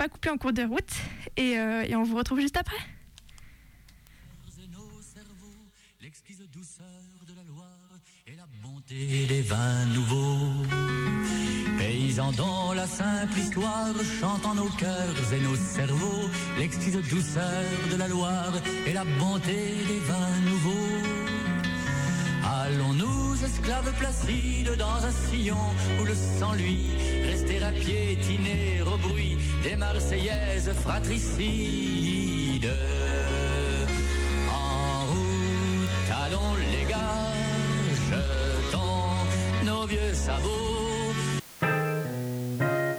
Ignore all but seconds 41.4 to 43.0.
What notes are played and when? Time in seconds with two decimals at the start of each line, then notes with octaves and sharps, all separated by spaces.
41.62 D#3 G#4 A4 C5 G5 A5
42.05 B2
42.60 C#3 F4 D#5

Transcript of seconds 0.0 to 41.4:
pas couper en cours de route. Et, euh, et on vous retrouve juste après. L'exquise douceur de la Loire et la bonté des vins nouveaux. Paysans dont la simple histoire chante en nos cœurs et nos cerveaux. L'exquise douceur de la Loire et la bonté des vins nouveaux. Allons-nous, esclaves placides, dans un sillon où le sang lui rester à piétiner au bruit des Marseillaises fratricides. En route, allons les gars, jetons nos vieux sabots,